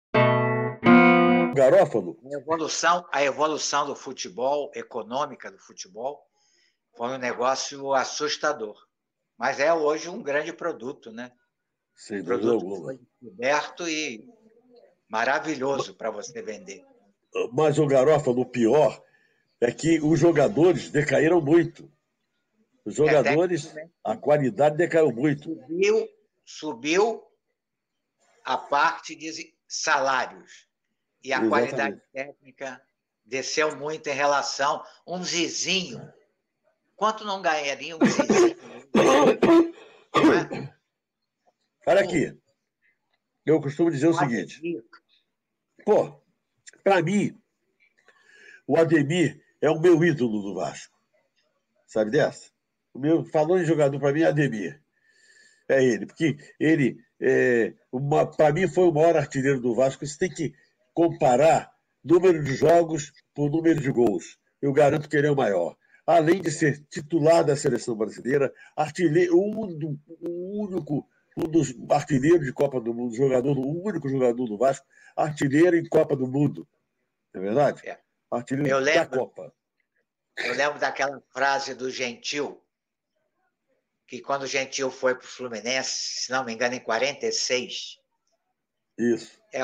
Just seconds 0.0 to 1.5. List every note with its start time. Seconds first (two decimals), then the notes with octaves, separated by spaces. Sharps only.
0.14 B2 A3
0.86 F3 B3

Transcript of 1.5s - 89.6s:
Garófalo. A evolução, a evolução do futebol, econômica do futebol, foi um negócio assustador. Mas é hoje um grande produto, né? Sem um produto foi descoberto e maravilhoso para você vender. Mas o Garófalo, o pior é que os jogadores decaíram muito. Os jogadores, é, a qualidade decaiu muito. Subiu, subiu a parte de salários e a Exatamente. qualidade técnica desceu muito em relação. Um Zizinho. Quanto não ganharia um Zizinho? é? Olha aqui. Eu costumo dizer o seguinte. Pô, para mim, o Ademir é o meu ídolo do Vasco. Sabe dessa? O meu, falou em jogador, para mim, é Ademir. É ele, porque ele, é, para mim, foi o maior artilheiro do Vasco. Você tem que comparar número de jogos por número de gols. Eu garanto que ele é o maior. Além de ser titular da seleção brasileira, artilheiro, um, um único um dos artilheiros de Copa do Mundo, jogador, o único jogador do Vasco, artilheiro em Copa do Mundo. Não é verdade? É. Artilheiro eu lembro, da Copa. Eu lembro daquela frase do Gentil, que quando o Gentil foi para o Fluminense, se não me engano, em 46. Isso. É,